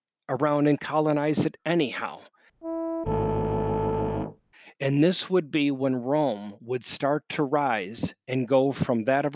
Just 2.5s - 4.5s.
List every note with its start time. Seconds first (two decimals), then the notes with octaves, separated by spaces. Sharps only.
2.64 E4
3.06 G#1 A2 A4